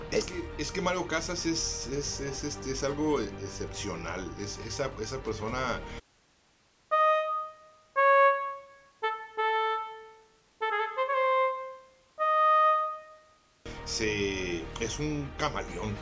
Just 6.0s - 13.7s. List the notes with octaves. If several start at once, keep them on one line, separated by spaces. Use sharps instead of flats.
D#5
C#5
A4
A4
A4
G#4
A4
C5
C#5
C5
D#5